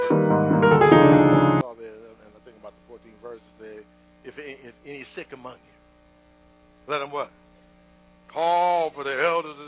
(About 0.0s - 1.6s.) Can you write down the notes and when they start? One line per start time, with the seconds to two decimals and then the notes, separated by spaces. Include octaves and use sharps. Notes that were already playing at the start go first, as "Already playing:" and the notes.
Already playing: B4
0.10 D#3 G3 A#3
0.30 G#2
0.51 D#3 G3 A#3
0.62 A#4
0.71 D2 A4
0.81 G#4
0.91 C#3 F3 D#4
1.01 D4
1.12 D2 D4
1.32 C#3 F3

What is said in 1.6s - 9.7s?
off there, and I think about the 14th verse, there, if, if any sick among you, let them what? Call for the elders of